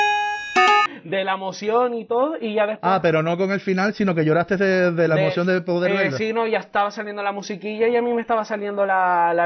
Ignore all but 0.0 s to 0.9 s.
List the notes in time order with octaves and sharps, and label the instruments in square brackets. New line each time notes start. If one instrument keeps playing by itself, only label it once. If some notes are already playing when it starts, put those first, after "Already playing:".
Already playing: [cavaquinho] G#4 [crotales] G#6 D#7 F#7
[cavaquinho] F#4 [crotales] D#6 A6 C#7 E7
[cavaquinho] G#4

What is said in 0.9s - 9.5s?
De la emoción y todo. Y ya después. Ah, pero no con el final, sino que lloraste de, de la emoción de poder eh, verla. Sí, no, ya estaba saliendo la musiquilla y a mí me estaba saliendo la, la